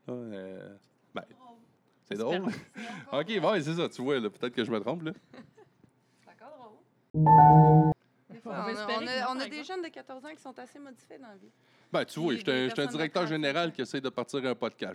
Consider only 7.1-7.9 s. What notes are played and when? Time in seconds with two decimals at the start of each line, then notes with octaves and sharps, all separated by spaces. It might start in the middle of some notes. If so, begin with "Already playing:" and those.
7.14 D#3
7.26 A5
7.32 D#3
7.38 F#5
7.50 D#3
7.67 D#3